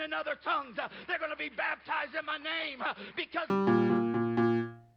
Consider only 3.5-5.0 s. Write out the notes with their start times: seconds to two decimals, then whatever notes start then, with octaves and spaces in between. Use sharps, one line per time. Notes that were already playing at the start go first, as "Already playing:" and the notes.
Already playing: G3
3.67 A#2
3.90 A#2
4.14 A#2
4.37 A#2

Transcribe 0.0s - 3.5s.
in other tongues. they're going to be baptized in my name because